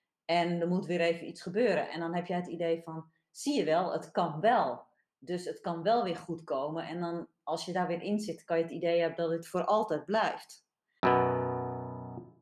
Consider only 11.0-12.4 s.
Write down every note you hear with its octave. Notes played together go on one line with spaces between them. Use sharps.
F#2 B2 B3